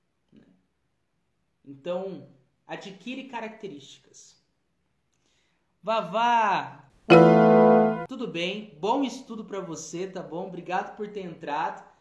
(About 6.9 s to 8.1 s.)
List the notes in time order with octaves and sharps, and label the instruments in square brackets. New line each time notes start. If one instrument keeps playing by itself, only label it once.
[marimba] E3 E4 E6 [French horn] A3 [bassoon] B3 [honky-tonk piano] F4 B4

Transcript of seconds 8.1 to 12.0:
tudo bem? Bom estudo para você, tá bom? Obrigado por ter entrado.